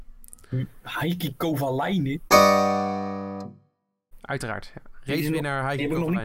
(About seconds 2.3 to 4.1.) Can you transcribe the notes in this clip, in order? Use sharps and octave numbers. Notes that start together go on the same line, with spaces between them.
G2 D5 D#5 F#5 C#6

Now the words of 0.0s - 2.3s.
Heikki Kovalainen.